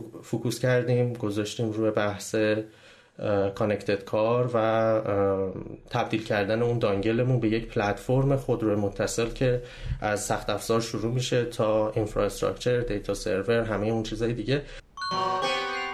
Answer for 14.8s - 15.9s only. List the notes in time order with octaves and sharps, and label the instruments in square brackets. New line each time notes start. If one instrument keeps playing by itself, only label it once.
[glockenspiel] C#6 F#6
[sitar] A#2 F#3 [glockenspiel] C#6
[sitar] B3 C4 G4 [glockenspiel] D6 G6 C#7
[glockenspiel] G6 C7 F7